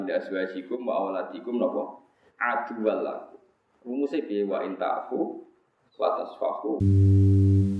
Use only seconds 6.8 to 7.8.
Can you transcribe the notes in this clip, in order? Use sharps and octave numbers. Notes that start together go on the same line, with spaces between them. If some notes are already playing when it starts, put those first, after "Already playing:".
Already playing: G2